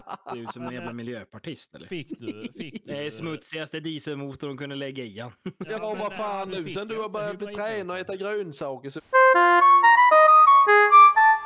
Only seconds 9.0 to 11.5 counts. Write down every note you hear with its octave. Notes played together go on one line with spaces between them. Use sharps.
C5
F4
C#6
A#5
B5
D#5
D#6
C#6
G#4
D6
A5